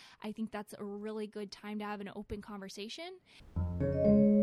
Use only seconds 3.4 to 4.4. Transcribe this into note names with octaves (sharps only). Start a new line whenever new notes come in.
F2
C#3 C#5
D#5
G#3 C#5